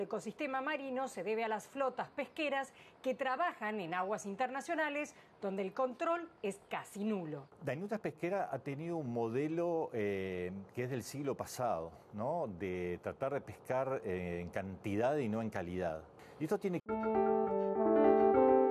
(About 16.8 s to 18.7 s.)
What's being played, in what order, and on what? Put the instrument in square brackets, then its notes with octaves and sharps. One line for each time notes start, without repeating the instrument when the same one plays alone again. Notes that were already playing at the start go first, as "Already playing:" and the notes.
[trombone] A3 [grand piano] A4
[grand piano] A4
G4
A4
[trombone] G3 [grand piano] A4
[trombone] A3 [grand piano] G4
[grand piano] E4
D4
G4
G4
[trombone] C4 [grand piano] A4
[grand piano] G4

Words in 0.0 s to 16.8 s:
ecosistema marino se debe a las flotas pesqueras que trabajan en aguas internacionales donde el control es casi nulo. La industria pesquera ha tenido un modelo eh, que es del siglo pasado, ¿no? de tratar de pescar eh, en cantidad y no en calidad. Y esto tiene